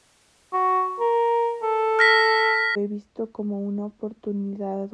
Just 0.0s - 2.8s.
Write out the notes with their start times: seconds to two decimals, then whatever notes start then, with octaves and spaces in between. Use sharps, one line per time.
0.53 F#4
1.00 A#4
1.63 A4
1.99 F6 A#6 B6